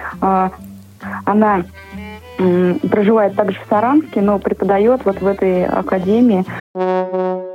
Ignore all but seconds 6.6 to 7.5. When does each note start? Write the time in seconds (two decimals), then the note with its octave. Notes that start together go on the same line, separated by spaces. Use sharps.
6.76 F#3
7.11 F#3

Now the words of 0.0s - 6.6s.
э, она проживает также в Саранске, но преподает вот в этой академии.